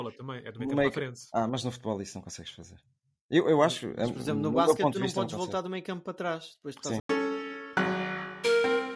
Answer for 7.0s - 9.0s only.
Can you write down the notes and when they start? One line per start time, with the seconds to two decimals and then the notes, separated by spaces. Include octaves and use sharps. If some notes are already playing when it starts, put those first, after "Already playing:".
7.09 C#4 A4
7.77 G#1 F#3 F#6
8.44 A#3 A#4
8.64 C4